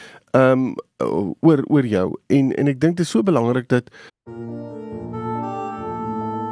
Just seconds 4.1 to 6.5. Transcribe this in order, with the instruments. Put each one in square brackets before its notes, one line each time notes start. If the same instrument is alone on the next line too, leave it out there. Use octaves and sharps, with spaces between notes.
[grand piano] A#2 [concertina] A#4
[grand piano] D4
A3
A#1
[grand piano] A#2 [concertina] A4
[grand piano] D4
[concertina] G4
[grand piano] A3
[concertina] A4
[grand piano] A#1
A2
A#3